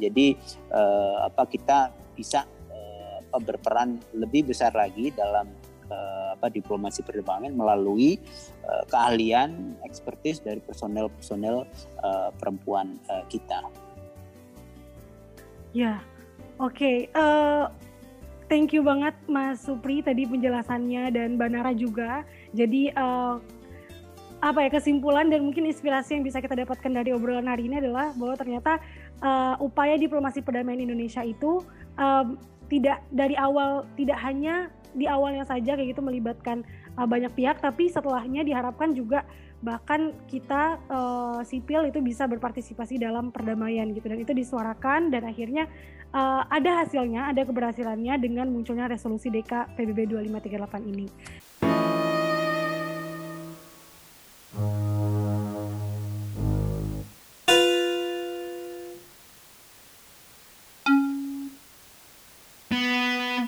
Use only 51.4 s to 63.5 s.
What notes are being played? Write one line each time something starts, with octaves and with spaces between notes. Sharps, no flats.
E3 F3 A3 C#4 D4 D#5
G#2
G#1
F4 B4
C#4
B3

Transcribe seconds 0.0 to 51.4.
Jadi uh, apa kita bisa berperan lebih besar lagi dalam uh, apa diplomasi perdamaian melalui uh, keahlian, ekspertis dari personel-personel uh, perempuan uh, kita. Ya, oke. Okay. Uh, thank you banget Mas Supri tadi penjelasannya dan Banara juga. Jadi uh, apa ya kesimpulan dan mungkin inspirasi yang bisa kita dapatkan dari obrolan hari ini adalah bahwa ternyata uh, upaya diplomasi perdamaian Indonesia itu um, tidak dari awal tidak hanya di awalnya saja kayak gitu melibatkan uh, banyak pihak tapi setelahnya diharapkan juga bahkan kita uh, sipil itu bisa berpartisipasi dalam perdamaian gitu dan itu disuarakan dan akhirnya uh, ada hasilnya ada keberhasilannya dengan munculnya resolusi DK PBB 2538 ini.